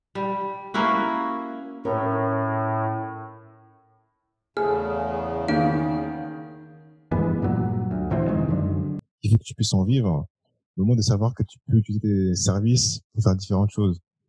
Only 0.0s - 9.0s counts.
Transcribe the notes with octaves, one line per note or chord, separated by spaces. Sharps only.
G3
A#3 C#4 E4 F#4
A2 C#4 E4 A#4
E2 C#3 A3 G#4 F6
D#3 A#3 F5 D7
G2 E3 G#3 B3
G2 A#2 F#3
D2
D1 C3 E3 C4
F2 D#3 G#3
F#2 D3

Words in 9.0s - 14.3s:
qui fait que tu puisses en vivre. au moment de savoir que tu peux utiliser tes services pour faire différentes choses.